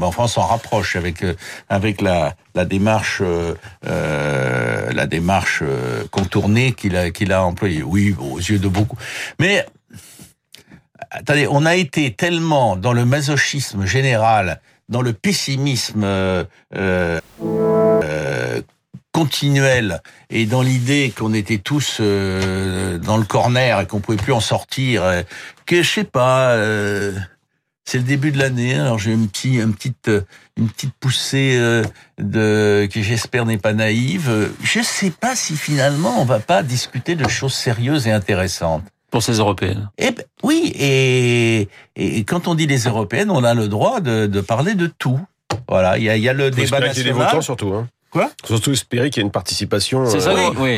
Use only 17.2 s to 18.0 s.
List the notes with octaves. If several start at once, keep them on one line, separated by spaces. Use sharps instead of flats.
G#2 E3 A3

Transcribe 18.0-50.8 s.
euh, continuel et dans l'idée qu'on était tous euh, dans le corner et qu'on pouvait plus en sortir, euh, que je sais pas. euh, c'est le début de l'année, alors j'ai une petite, une petite, une petite poussée euh, de que j'espère n'est pas naïve. Euh, Je sais pas si finalement on va pas discuter de choses sérieuses et intéressantes. Pour ces européennes. Eh ben, oui, et, et quand on dit les européennes, on a le droit de, de parler de tout. Voilà, il y a, il y a le Faut débat ait des national. votants surtout. Hein. Quoi Surtout espérer qu'il y ait une participation ça, euh, oui, oui.